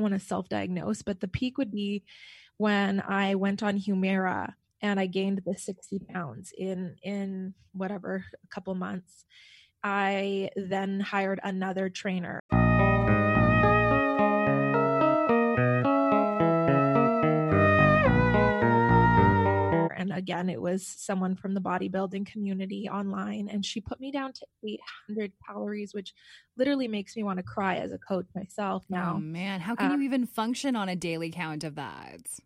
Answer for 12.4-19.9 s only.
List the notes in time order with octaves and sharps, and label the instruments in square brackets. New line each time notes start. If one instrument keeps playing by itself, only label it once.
[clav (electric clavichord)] A#1 [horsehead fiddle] D#5
[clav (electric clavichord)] G3
[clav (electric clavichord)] G#2 [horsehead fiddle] D#5
[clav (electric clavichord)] A#1
G#4
C#4
[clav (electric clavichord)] G#3 [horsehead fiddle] D#5
[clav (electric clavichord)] C#3
[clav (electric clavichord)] A#4 [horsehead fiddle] E5
[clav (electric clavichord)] D#4
[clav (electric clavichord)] A#3 [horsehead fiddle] D#5
[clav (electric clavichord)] B2
[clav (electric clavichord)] C#4 [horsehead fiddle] E5
[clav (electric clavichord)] G#3
[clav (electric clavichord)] E3 [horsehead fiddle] E5
[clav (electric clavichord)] C#3
A#3
D#3
[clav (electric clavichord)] G2 [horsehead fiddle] D#5
[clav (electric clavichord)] G1
[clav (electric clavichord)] A#1 [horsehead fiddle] B4
[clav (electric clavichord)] G#3
[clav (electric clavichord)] A#2 [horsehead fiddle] A#4
[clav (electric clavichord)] A#1
G2
G3
E3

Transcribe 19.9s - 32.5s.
And again, it was someone from the bodybuilding community online. And she put me down to 800 calories, which literally makes me want to cry as a coach myself now. Oh man, how can Uh, you even function on a daily count of that?